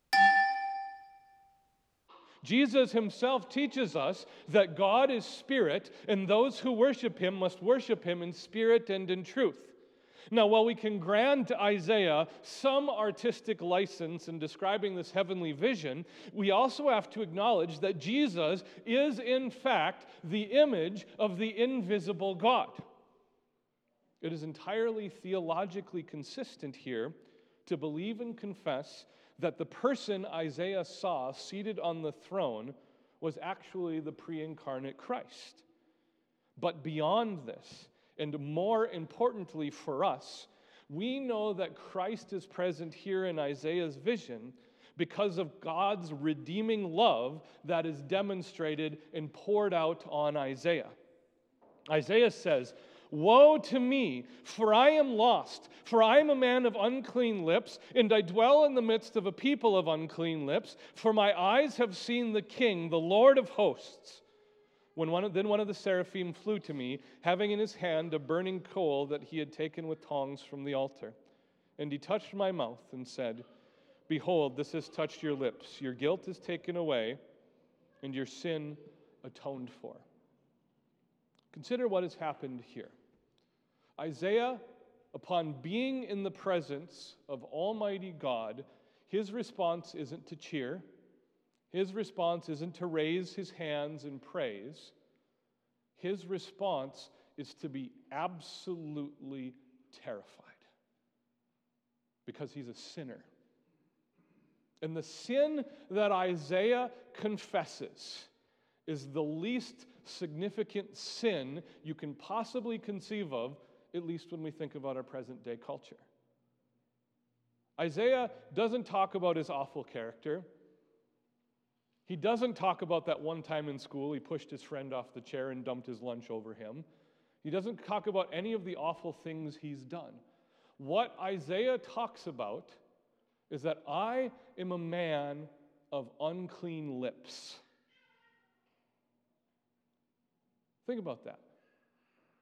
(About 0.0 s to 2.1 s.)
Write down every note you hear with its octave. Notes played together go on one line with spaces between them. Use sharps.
G5 A6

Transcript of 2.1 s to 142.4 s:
Jesus himself teaches us that God is spirit, and those who worship him must worship him in spirit and in truth. Now, while we can grant Isaiah some artistic license in describing this heavenly vision, we also have to acknowledge that Jesus is, in fact, the image of the invisible God. It is entirely theologically consistent here to believe and confess that the person Isaiah saw seated on the throne was actually the pre incarnate Christ. But beyond this, and more importantly for us, we know that Christ is present here in Isaiah's vision because of God's redeeming love that is demonstrated and poured out on Isaiah. Isaiah says, Woe to me, for I am lost, for I am a man of unclean lips, and I dwell in the midst of a people of unclean lips, for my eyes have seen the King, the Lord of hosts. When one of, then one of the seraphim flew to me, having in his hand a burning coal that he had taken with tongs from the altar. And he touched my mouth and said, Behold, this has touched your lips. Your guilt is taken away, and your sin atoned for. Consider what has happened here. Isaiah, upon being in the presence of Almighty God, his response isn't to cheer his response isn't to raise his hands in praise. His response is to be absolutely terrified because he's a sinner. And the sin that Isaiah confesses is the least significant sin you can possibly conceive of, at least when we think about our present day culture. Isaiah doesn't talk about his awful character. He doesn't talk about that one time in school he pushed his friend off the chair and dumped his lunch over him. He doesn't talk about any of the awful things he's done. What Isaiah talks about is that I am a man of unclean lips. Think about that.